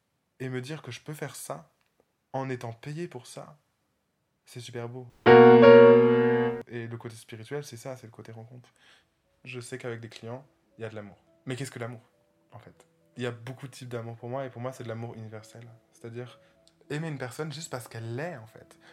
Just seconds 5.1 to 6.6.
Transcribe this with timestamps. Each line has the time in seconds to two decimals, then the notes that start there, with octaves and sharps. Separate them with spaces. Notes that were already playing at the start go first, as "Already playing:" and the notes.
5.26 B2 A#3 F#4 A#4
5.62 A#4 C#5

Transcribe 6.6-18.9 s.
Et le côté spirituel, c'est ça, c'est le côté rencontre. Je sais qu'avec des clients, il y a de l'amour. Mais qu'est-ce que l'amour, en fait? Il y a beaucoup de types d'amour pour moi, et pour moi, c'est de l'amour universel. C'est-à-dire aimer une personne juste parce qu'elle l'est, en fait.